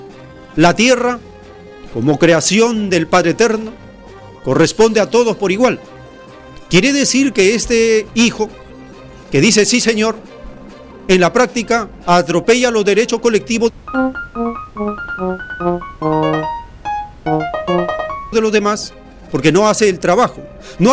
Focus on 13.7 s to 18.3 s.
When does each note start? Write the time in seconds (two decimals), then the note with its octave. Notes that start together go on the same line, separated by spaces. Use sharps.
13.88 D#6
13.94 C4 F6
14.15 F6
14.35 A#3 D#6
14.45 C#6
14.55 D#6
14.77 G#3 C#6
14.88 D#6
14.98 F6
15.08 F6
15.19 F#3 D#6
15.29 F6
15.39 F#6
15.50 F#6
15.60 F3 D#6
15.81 C#6
16.02 D#3 C6
16.12 A#5
16.23 C#5
16.33 D#5
16.43 A#5
16.85 G#5
17.26 D#3 F#5
17.40 F5
17.54 D#5
17.68 F3 C#5
17.78 D#5
17.88 D#5
17.99 D#5
18.09 C#6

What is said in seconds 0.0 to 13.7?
La tierra, como creación del Padre Eterno, corresponde a todos por igual. Quiere decir que este hijo, que dice sí Señor, en la práctica atropella los derechos colectivos